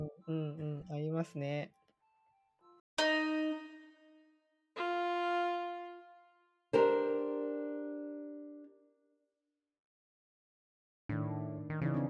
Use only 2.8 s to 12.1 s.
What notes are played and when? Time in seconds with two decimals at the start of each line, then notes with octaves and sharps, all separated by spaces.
2.98 D#4
4.76 F4
6.73 D4 G4 A#4 C5
11.09 A2 D#3 D4
11.70 D#3
11.82 C#3 E3 D#4 D5
11.94 C4 D4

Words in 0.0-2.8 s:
うんうんうん。ありますね。